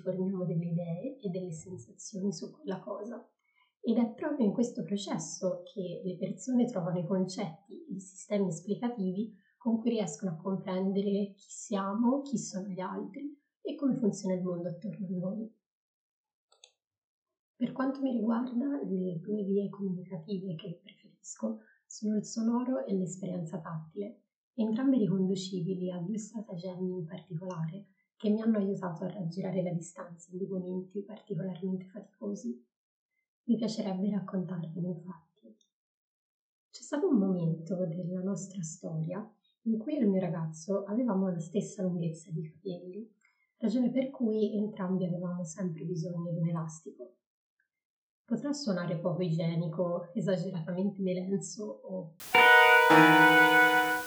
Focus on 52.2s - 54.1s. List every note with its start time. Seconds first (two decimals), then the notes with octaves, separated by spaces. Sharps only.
52.35 A#4 B4 D#5 F#5
52.90 D#3 E3 D#4 F#5